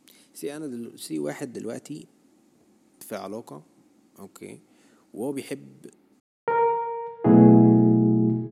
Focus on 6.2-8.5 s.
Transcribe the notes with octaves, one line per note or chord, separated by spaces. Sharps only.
A#4
B2 F#3 A3 E4 F#4 G#4